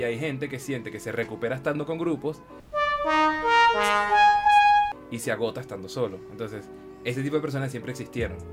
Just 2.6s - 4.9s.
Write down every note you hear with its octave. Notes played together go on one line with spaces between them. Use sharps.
D5
D#4
A#4
G#3
G#5
G#5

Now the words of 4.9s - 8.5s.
y se agota estando solo. Entonces, ese tipo de personas siempre existieron,